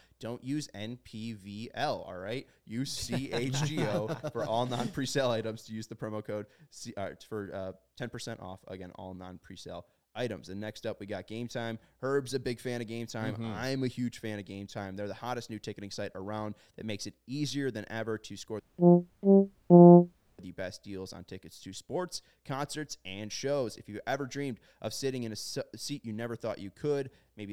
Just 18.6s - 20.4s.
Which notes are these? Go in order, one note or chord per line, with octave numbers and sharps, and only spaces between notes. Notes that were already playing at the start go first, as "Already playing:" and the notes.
F3
G3
F3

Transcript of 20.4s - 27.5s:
the best deals on tickets to sports, concerts, and shows. If you ever dreamed of sitting in a seat you never thought you could, maybe